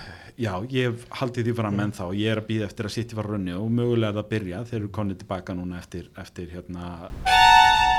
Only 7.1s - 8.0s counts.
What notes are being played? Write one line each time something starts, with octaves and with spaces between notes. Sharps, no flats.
F#5 A5 A#5